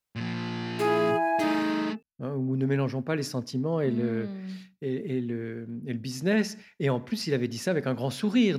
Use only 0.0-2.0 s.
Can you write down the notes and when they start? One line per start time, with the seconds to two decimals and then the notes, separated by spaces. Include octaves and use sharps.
0.16 A#2 F3
0.79 E4 G#4 G#5
1.39 A3 D#4 G#4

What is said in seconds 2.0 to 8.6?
hein, ou ne mélangeons pas les sentiments et le, et, et le, et le business. Et en plus, il avait dit ça avec un grand sourire.